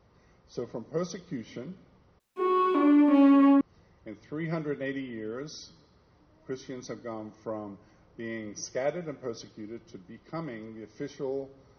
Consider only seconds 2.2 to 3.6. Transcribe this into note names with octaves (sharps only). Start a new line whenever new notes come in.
F#4
D4
C#4